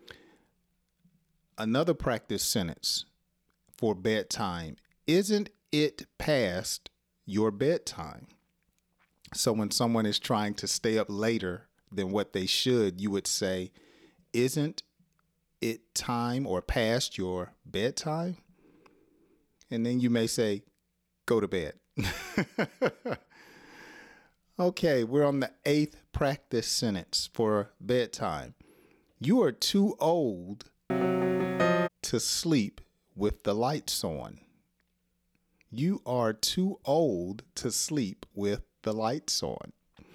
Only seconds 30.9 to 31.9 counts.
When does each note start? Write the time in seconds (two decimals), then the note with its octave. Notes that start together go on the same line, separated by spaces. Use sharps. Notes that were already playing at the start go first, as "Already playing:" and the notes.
Already playing: C3 F#3 F5
31.01 F#3
31.22 F#3
31.40 F#3
31.60 F3 D#5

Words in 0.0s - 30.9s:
Another practice sentence for bedtime isn't it past your bedtime? So when someone is trying to stay up later than what they should, you would say, Isn't it time or past your bedtime? And then you may say, Go to bed. okay, we're on the eighth practice sentence for bedtime. You are too old